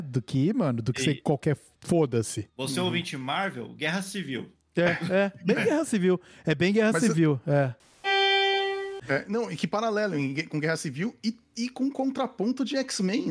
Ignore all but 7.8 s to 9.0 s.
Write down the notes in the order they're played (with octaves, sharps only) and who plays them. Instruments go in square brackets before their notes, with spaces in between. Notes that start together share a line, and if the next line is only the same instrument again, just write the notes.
[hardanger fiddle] G4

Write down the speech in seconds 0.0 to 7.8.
Do que, mano, do que E- ser qualquer foda-se. Você ouvinte Marvel, Guerra Civil. É, é, bem guerra civil. É bem guerra Mas- civil. É.